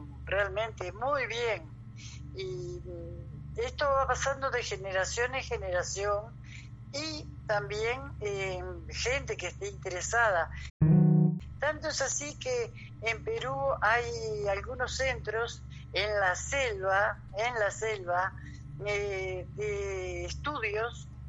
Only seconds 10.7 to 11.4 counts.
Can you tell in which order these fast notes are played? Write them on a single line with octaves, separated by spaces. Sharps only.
D#3 E3 F#3